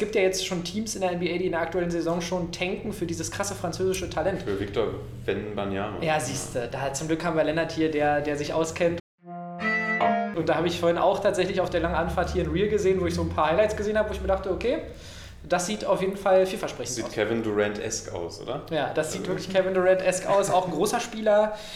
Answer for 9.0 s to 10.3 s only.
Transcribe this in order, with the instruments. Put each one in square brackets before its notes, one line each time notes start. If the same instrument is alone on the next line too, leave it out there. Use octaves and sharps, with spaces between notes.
[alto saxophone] F3
[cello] A3 E5
[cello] G#3 [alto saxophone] A#4 [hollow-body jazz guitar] D#5 F5 A#5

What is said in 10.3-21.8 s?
Und da habe ich vorhin auch tatsächlich auf der langen Anfahrt hier ein Reel gesehen, wo ich so ein paar Highlights gesehen habe, wo ich mir dachte, okay, das sieht auf jeden Fall vielversprechend sieht aus. Sieht Kevin Durant-esque aus, oder? Ja, das sieht wirklich Kevin Durant-esque aus. Auch ein großer Spieler,